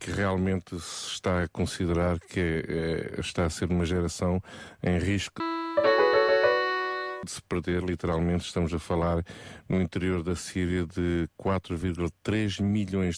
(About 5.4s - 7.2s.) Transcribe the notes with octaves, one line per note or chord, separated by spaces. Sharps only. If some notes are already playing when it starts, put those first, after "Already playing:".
Already playing: E4
D5
F#4 A4 C#5
G#4 B4
A4 C#5
A4 C#5
B4 D5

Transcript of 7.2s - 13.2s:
de se perder, literalmente. Estamos a falar no interior da Síria de 4,3 milhões